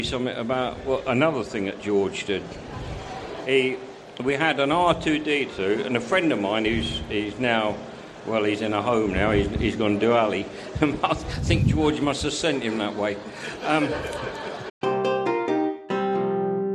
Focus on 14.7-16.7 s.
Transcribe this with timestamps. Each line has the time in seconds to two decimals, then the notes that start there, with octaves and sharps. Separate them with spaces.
14.83 C2 A#2 G3 G4 C5
15.05 G4 C5
15.26 F4 A#4
15.48 D#4 G4
15.90 G3 C4
16.13 C2 A#2 F3